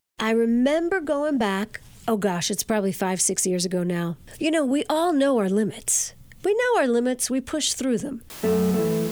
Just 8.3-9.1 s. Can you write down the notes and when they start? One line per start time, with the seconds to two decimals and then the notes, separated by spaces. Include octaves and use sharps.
8.43 F#2 A3
8.74 E3 A3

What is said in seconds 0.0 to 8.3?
I remember going back, oh gosh, it's probably five, six years ago now. You know, we all know our limits. We know our limits, we push through them.